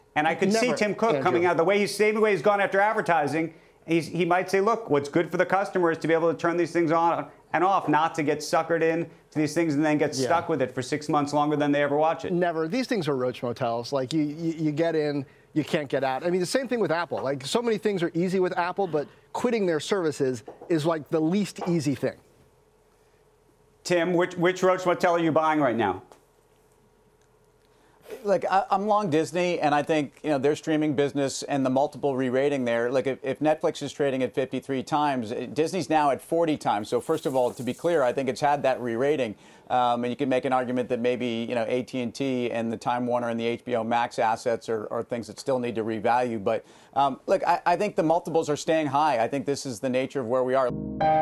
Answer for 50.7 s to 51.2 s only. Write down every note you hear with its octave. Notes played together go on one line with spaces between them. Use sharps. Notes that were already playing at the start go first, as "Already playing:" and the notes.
Already playing: C#2 C3 D#3
D#3 D#5 G5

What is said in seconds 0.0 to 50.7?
And I could see Tim Cook Andrew. coming out the way he's same way he's gone after advertising. He's, he might say, look, what's good for the customer is to be able to turn these things on and off, not to get suckered in to these things and then get Yeah. stuck with it for six months longer than they ever watch it. Never. These things are roach motels. Like you, you, you get in, you can't get out. I mean, the same thing with Apple. Like so many things are easy with Apple, but quitting their services is like the least easy thing. Tim, which, which Roach Motel are you buying right now? Like I, I'm long Disney, and I think you know their streaming business and the multiple re-rating there. Like if, if Netflix is trading at 53 times, Disney's now at 40 times. So first of all, to be clear, I think it's had that re-rating, um, and you can make an argument that maybe you know AT and T and the Time Warner and the HBO Max assets are, are things that still need to revalue. But um, look, I, I think the multiples are staying high. I think this is the nature of where we are.